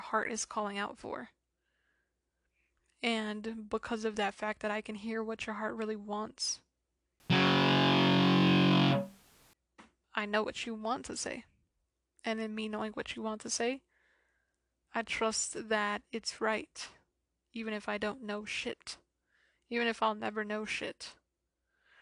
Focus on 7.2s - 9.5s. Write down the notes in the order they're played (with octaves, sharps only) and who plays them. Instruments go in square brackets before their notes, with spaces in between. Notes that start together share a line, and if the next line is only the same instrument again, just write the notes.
[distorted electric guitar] C#3 F#3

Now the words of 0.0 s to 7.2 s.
heart is calling out for. And because of that fact that I can hear what your heart really wants,